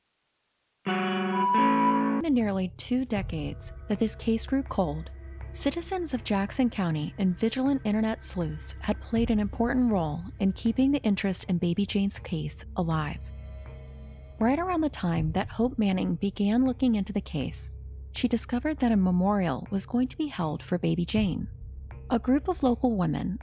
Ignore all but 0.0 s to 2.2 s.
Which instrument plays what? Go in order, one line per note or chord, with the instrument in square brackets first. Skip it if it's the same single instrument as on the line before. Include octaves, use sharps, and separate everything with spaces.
[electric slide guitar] G3 F#4
[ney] B5
[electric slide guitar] A3 C#4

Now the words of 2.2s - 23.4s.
the nearly two decades that this case grew cold, citizens of Jackson County and vigilant internet sleuths had played an important role in keeping the interest in Baby Jane's case alive. Right around the time that Hope Manning began looking into the case, she discovered that a memorial was going to be held for Baby Jane. A group of local women